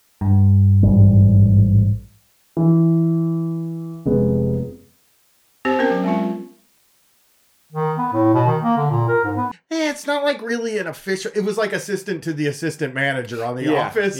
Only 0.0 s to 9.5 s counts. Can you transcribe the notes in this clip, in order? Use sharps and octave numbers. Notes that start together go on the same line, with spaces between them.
G2
A1 G#2 G3
E3
F1 G#3 B3
C4 G4 C5
B3 C#4 A#4
F#3
G#3 C4 F4
D#3
B3
A2
B2
D#3
A#3
D3
A#2
A#4
G#2
B3